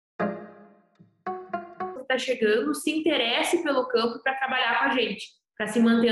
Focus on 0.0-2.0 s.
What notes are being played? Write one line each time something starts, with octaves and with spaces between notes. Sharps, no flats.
F3 G#3 D4 F4 G#4
F#4
F4
F#4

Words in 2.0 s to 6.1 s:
que está chegando se interesse pelo campo para trabalhar com a gente para se manter